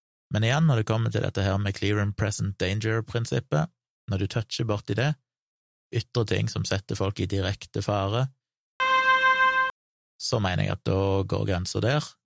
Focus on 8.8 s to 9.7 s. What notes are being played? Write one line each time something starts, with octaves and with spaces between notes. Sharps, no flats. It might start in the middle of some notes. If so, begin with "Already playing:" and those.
Already playing: C5